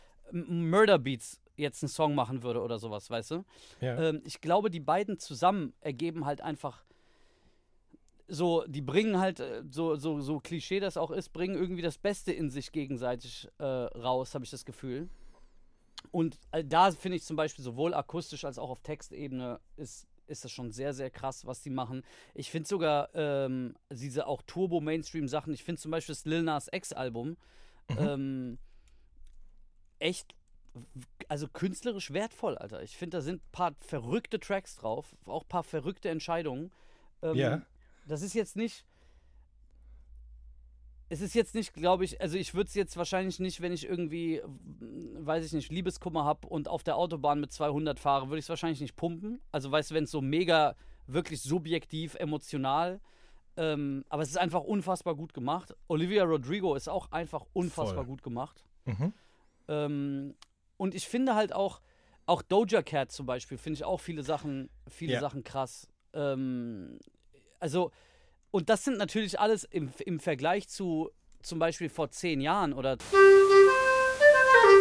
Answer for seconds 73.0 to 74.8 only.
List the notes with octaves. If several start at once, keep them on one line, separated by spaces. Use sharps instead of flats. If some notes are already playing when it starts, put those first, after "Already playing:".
G4
G4
C5
D5
C5
C5
A#4
G4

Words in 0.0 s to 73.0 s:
Murder Beats jetzt einen Song machen würde oder sowas, weißt du? Ja. Ähm, ich glaube, die beiden zusammen ergeben halt einfach so, die bringen halt, äh, so, so, so Klischee das auch ist, bringen irgendwie das Beste in sich gegenseitig äh, raus, habe ich das Gefühl. Und äh, da finde ich zum Beispiel sowohl akustisch als auch auf Textebene ist ist das schon sehr, sehr krass, was die machen. Ich finde sogar ähm, diese auch Turbo-Mainstream-Sachen, ich finde zum Beispiel das Lil Nas X-Album ähm, echt, also künstlerisch wertvoll, Alter. Ich finde, da sind ein paar verrückte Tracks drauf, auch ein paar verrückte Entscheidungen. Ähm, Ja. Das ist jetzt nicht. Es ist jetzt nicht, glaube ich, also ich würde es jetzt wahrscheinlich nicht, wenn ich irgendwie, weiß ich nicht, Liebeskummer habe und auf der Autobahn mit 200 fahre, würde ich es wahrscheinlich nicht pumpen. Also weißt du, wenn es so mega, wirklich subjektiv, emotional, ähm, aber es ist einfach unfassbar gut gemacht. Olivia Rodrigo ist auch einfach unfassbar Voll. gut gemacht. Mhm. Ähm, und ich finde halt auch, auch Doja Cat zum Beispiel, finde ich auch viele Sachen, viele Ja. Sachen krass. Ähm, also, und das sind natürlich alles im, im Vergleich zu zum Beispiel vor zehn Jahren oder